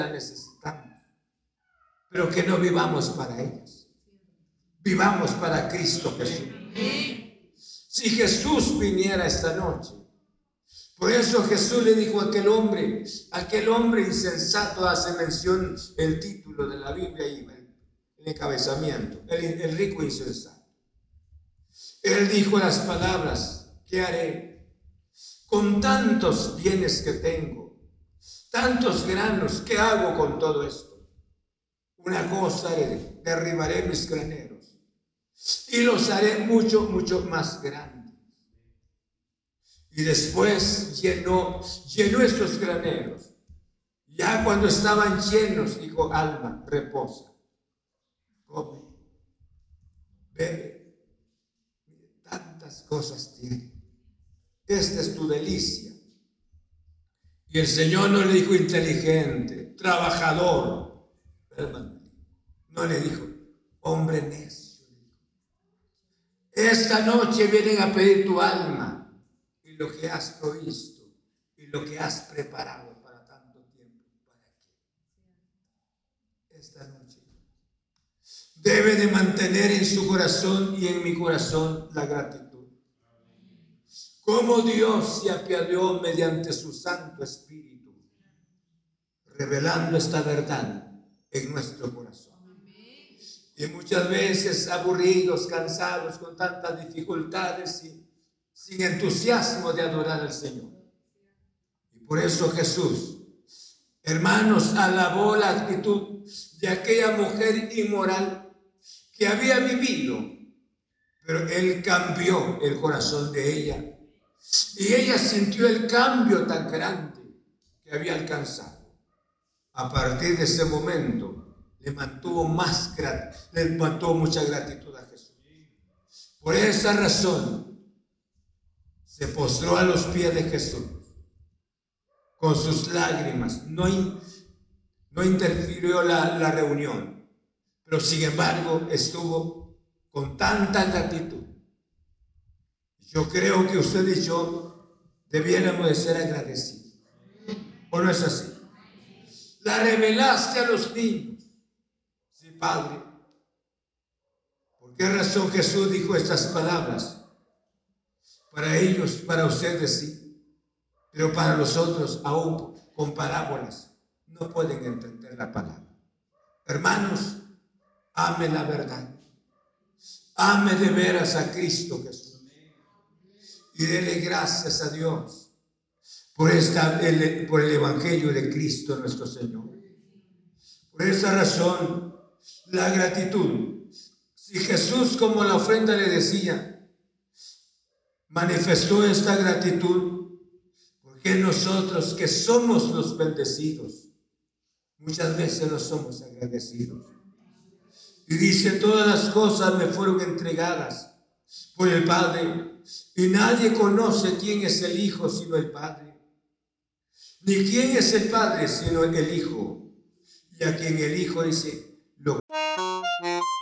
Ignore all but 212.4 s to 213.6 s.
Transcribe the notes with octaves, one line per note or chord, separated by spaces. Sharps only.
D#4
F#3
F5
F3
C6